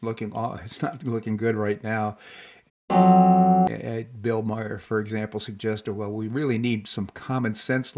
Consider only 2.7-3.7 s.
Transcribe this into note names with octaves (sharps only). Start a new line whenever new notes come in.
F2 F#3